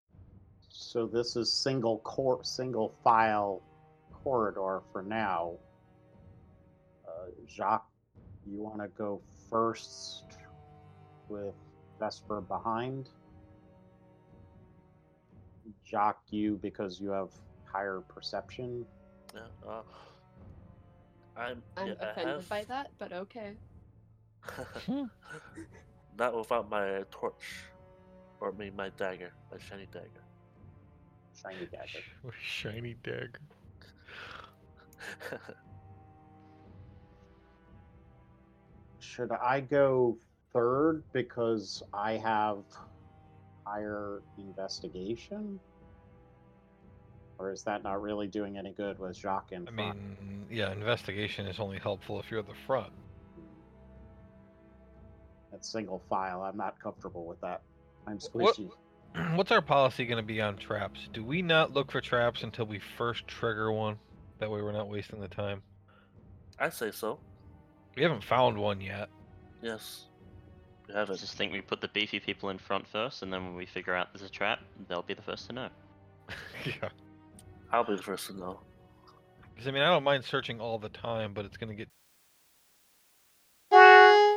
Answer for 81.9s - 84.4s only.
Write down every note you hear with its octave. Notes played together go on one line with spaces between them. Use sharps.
F#4 G#4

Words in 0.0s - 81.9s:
So this is single core, single file corridor for now. Uh, Jacques, you want to go first with Vesper behind? Jacques, you because you have higher perception. Yeah, uh, I'm, I'm yeah, offended have- by that, but okay. Not without my torch. Or I mean my dagger, my shiny dagger. Shiny dagger. Shiny dagger. Should I go third because I have higher investigation? Or is that not really doing any good with Jacques in I front? mean, yeah, investigation is only helpful if you're at the front. That's single file. I'm not comfortable with that. I'm What- squishy. What's our policy going to be on traps? Do we not look for traps until we first trigger one? That way we're not wasting the time. I say so. We haven't found one yet. Yes. We I have it. just think we put the beefy people in front first, and then when we figure out there's a trap, they'll be the first to know. yeah. I'll be the first to know. 'Cause, I mean, I don't mind searching all the time, but it's going to get